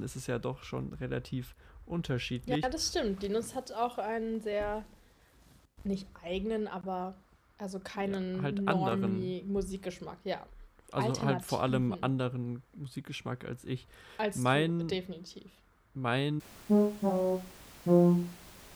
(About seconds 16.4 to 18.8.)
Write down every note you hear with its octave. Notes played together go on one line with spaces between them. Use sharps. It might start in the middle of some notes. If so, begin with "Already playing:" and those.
G#3
G3
F#3
F3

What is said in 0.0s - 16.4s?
ist es ja doch schon relativ unterschiedlich. Ja, das stimmt. Linus hat auch einen sehr, nicht eigenen, aber also keinen Ja, halt Normie Musikgeschmack, ja. also halt vor allem anderen Musikgeschmack als ich. Als mein- du, definitiv. Mein